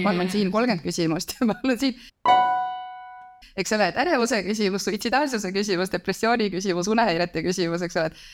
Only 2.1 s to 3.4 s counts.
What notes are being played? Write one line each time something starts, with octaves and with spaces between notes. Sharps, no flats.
F#5 B5